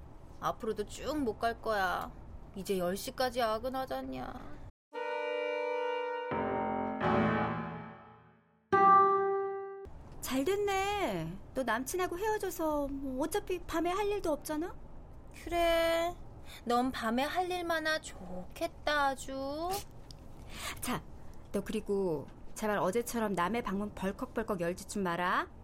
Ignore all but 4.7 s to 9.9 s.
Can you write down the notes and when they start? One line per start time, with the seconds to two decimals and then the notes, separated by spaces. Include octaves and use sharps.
4.94 D4 A#4 B4
6.31 F1
7.01 A#1 E2 B2 G#3 A3 F#4
8.72 G4